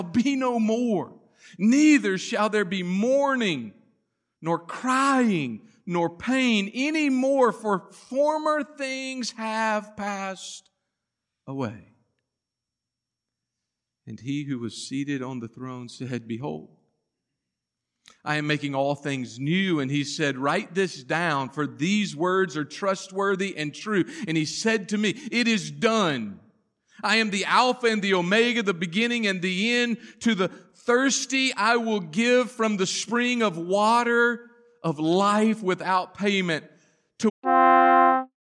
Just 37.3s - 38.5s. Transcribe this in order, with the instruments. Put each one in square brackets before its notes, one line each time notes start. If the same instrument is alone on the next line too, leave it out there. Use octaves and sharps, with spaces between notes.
[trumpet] C4 [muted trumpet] F4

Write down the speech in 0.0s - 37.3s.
be no more. Neither shall there be mourning, nor crying, nor pain any more, for former things have passed away. And he who was seated on the throne said, Behold, I am making all things new. And he said, write this down for these words are trustworthy and true. And he said to me, it is done. I am the Alpha and the Omega, the beginning and the end. To the thirsty, I will give from the spring of water of life without payment. To